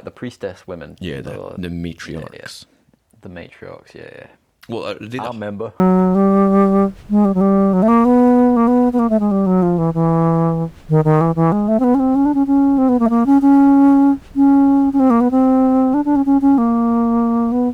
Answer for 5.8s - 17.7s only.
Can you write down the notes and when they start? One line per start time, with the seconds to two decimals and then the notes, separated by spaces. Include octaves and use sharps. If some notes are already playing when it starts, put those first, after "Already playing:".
Already playing: F#3
6.15 G3
7.10 G#3
7.25 G3
7.35 F#3
7.41 G3
7.73 F#3
7.83 A3
7.88 A#3
8.05 B3
8.56 A#3
8.68 B3
8.93 B3
8.99 A#3
9.10 A3
9.20 G#3
9.31 G3
9.46 F#3
9.62 F3
9.78 E3
9.94 E3
10.89 D#3
11.05 D#3
11.21 E3
11.36 E3
11.52 G#3
11.68 A3
11.80 C4
11.84 B3
11.95 C#4
12.00 C4
12.15 C#4
12.26 D4
12.34 C#4
12.47 C#4
12.78 C4
12.89 B3
13.00 A#3
13.06 A3
13.10 A#3
13.26 C#4
13.42 C#4
14.36 C#4
14.93 C#4
15.00 C4
15.10 A#3
15.21 B3
15.31 C4
15.94 D4
16.05 D4
16.16 C#4
16.26 C#4
16.42 C#4
16.58 A#3
17.52 B3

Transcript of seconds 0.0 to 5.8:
the priestess women? Yeah, the, the matriarchs. The matriarchs. Yeah, yeah. Well, are they I the, remember.